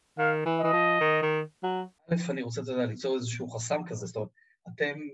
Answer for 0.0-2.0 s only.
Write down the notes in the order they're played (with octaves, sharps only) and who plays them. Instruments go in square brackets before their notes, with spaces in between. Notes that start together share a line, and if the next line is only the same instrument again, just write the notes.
[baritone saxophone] D#3 [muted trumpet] F5
[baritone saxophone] E3
[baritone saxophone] E3 [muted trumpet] D#5
[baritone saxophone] F3
D#3
D#3
F#3